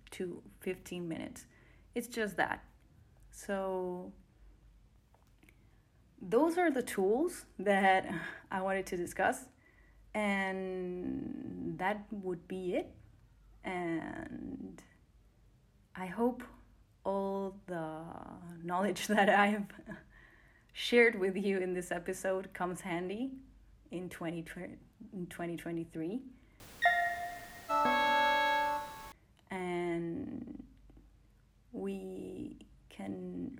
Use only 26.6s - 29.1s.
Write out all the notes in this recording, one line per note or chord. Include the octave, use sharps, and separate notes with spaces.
F5 A6 A#6
D4 E5 E6
B3 C#5